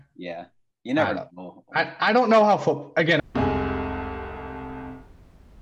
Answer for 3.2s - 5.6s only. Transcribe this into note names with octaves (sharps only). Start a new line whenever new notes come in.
F1 C2 F2 G#3 G#5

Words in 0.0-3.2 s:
yeah, you never I know. I, I don't know how foot again.